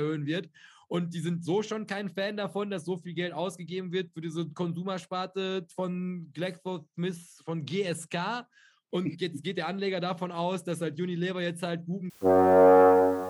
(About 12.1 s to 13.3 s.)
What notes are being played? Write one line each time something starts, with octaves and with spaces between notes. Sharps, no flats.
F#2